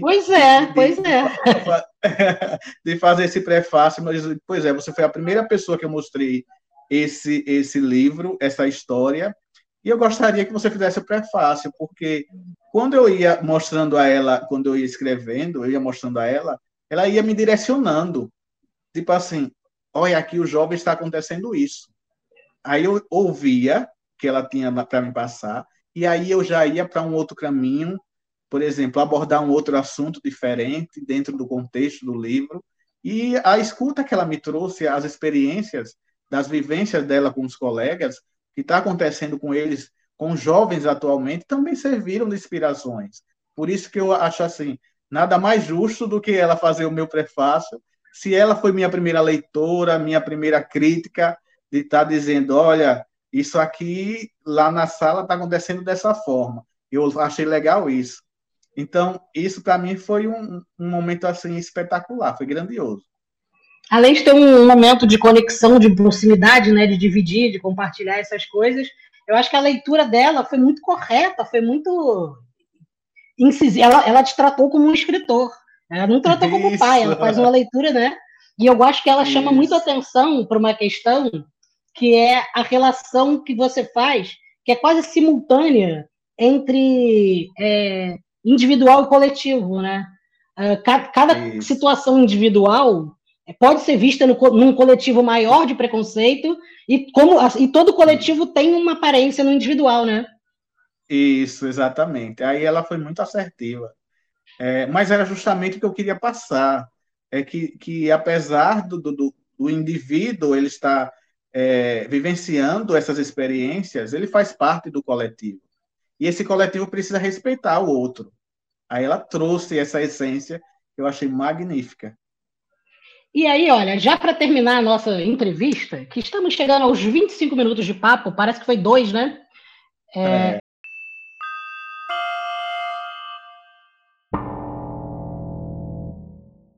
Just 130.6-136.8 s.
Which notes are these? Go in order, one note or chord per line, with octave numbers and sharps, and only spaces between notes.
E7
D#6 G6
F5 D6 F#7 G7
E1 A1 G3 D4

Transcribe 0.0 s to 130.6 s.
Pois é, de, pois é. De fazer esse prefácio, mas pois é, você foi a primeira pessoa que eu mostrei esse esse livro, essa história, e eu gostaria que você fizesse o prefácio, porque quando eu ia mostrando a ela, quando eu ia escrevendo, eu ia mostrando a ela, ela ia me direcionando. Tipo assim, olha, aqui o jovem está acontecendo isso. Aí eu ouvia que ela tinha para me passar, e aí eu já ia para um outro caminho, por exemplo, abordar um outro assunto diferente dentro do contexto do livro. E a escuta que ela me trouxe, as experiências das vivências dela com os colegas, que está acontecendo com eles, com jovens atualmente, também serviram de inspirações. Por isso que eu acho assim, nada mais justo do que ela fazer o meu prefácio. Se ela foi minha primeira leitora, minha primeira crítica, de estar tá dizendo, olha, isso aqui lá na sala está acontecendo dessa forma. Eu achei legal isso. Então, isso para mim foi um, um momento assim espetacular, foi grandioso além de ter um momento de conexão, de proximidade, né, de dividir, de compartilhar essas coisas, eu acho que a leitura dela foi muito correta, foi muito incisiva. Ela, ela te tratou como um escritor, ela não Isso. como pai, ela faz uma leitura, né? E eu acho que ela chama Isso. muito atenção para uma questão que é a relação que você faz, que é quase simultânea entre é, individual e coletivo, né? Uh, cada, cada situação individual pode ser vista no, num coletivo maior de preconceito e como e todo coletivo tem uma aparência no individual, né? Isso, exatamente. Aí ela foi muito assertiva. É, mas era justamente o que eu queria passar, é que, que apesar do, do, do indivíduo ele estar é, vivenciando essas experiências, ele faz parte do coletivo. E esse coletivo precisa respeitar o outro. Aí ela trouxe essa essência que eu achei magnífica. E aí, olha, já para terminar a nossa entrevista, que estamos chegando aos 25 minutos de papo, parece que foi dois, né? É, é.